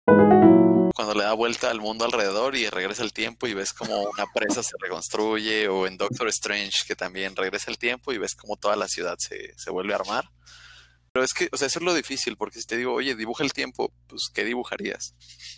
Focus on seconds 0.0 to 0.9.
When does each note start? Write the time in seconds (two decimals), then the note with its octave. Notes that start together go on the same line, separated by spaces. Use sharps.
0.07 G#2 E3 G#3 B4
0.19 G#4
0.31 F#4
0.42 A#2 F#3 E4
0.75 F#3